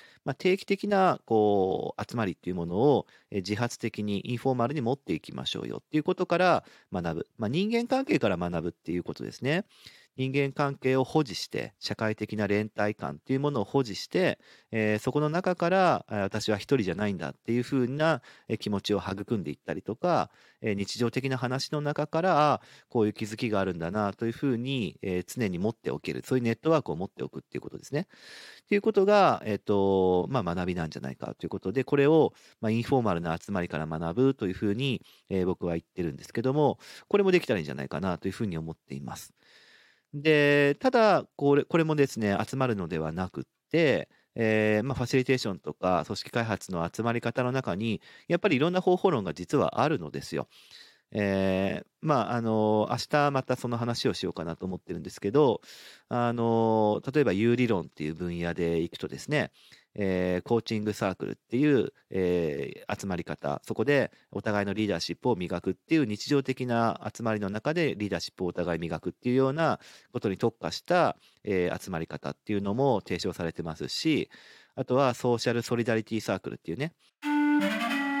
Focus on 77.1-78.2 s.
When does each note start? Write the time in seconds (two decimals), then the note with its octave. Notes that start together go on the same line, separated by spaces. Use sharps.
77.23 D4
77.61 G3
77.70 A3
77.79 A#3
77.89 C#4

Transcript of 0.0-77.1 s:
まあ、定期的な、こう、集まりっていうものを、え、自発的にインフォーマルに持っていきましょうよっていうことから学ぶ。まあ、人間関係から学ぶっていうことですね。人間関係を保持して、社会的な連帯感っていうものを保持して、えー、そこの中から、私は一人じゃないんだっていうふうな気持ちを育んでいったりとか、えー、日常的な話の中から、こういう気づきがあるんだなというふうに、えー、常に持っておける。そういうネットワークを持っておくっていうことですね。っていうことが、えっ、と、まあ、学びなんじゃないかということで、これを、まあ、インフォーマルな集まりから学ぶというふうに、え僕は言ってるんですけども、これもできたらいいんじゃないかなというふうに思っています。で、ただ、これ、これもですね、集まるのではなくって、えー、まあ、ファシリテーションとか組織開発の集まり方の中に、やっぱりいろんな方法論が実はあるのですよ。えー、まあ、あの、明日またその話をしようかなと思ってるんですけど、あの、例えば有理論っていう分野でいくとですね、えー、コーチングサークルっていう、えー、集まり方、そこでお互いのリーダーシップを磨くっていう日常的な集まりの中でリーダーシップをお互い磨くっていうようなことに特化した、えー、集まり方っていうのも提唱されてますし、あとはソーシャルソリダリティサークルっていうね、